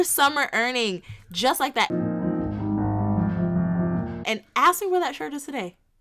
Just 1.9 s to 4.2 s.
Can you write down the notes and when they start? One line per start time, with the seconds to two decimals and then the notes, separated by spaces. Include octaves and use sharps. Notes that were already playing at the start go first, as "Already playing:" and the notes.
Already playing: A#2 F3 C4 D#4
2.00 A#2
2.19 F3 C4 D#4
2.39 G#1
2.58 G#2 G3
2.78 G#1
2.97 G#2 G3
3.17 F2
3.36 C3 F3
3.56 F2
3.75 C3 F3
3.95 A#2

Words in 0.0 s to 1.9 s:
summer earning just like that.